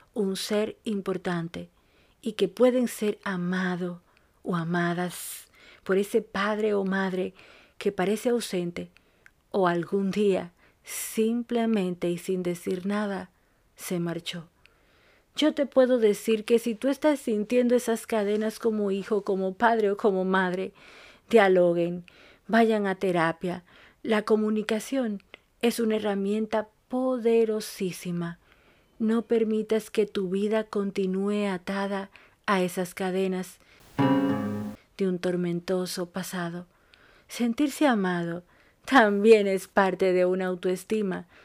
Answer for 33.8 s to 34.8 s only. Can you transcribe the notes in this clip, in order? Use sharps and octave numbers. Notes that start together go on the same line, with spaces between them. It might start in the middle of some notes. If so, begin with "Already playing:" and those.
C#3 G3 C4
G#2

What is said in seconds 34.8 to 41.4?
de un tormentoso pasado. Sentirse amado también es parte de una autoestima